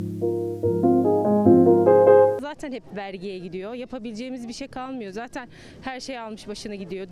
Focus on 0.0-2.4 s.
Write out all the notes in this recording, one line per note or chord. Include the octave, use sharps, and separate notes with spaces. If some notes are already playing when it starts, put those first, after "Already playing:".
Already playing: G#2 F3
F4 A#4
G#2 F3 F4 A#4
C4 F4
D#4 G#4
G#3
G#2 F3 C4 F4
F4 A#4
G#4 C5
G#4 C5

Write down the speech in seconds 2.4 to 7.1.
zaten hep vergiye gidiyor. Yapabileceğimiz bir şey kalmıyor. Zaten her şey almış başına gidiyor.